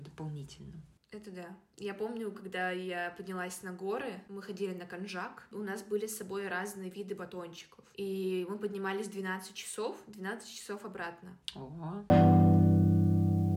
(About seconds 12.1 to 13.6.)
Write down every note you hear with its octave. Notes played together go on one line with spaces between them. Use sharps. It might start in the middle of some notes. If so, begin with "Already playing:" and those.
Already playing: G2 E3 B3 D5 F#5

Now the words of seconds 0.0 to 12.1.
дополнительным. Это да. Я помню, когда я поднялась на горы, мы ходили на Конжак, у нас были с собой разные виды батончиков. И мы поднимались 12 часов, 12 часов обратно. Ого.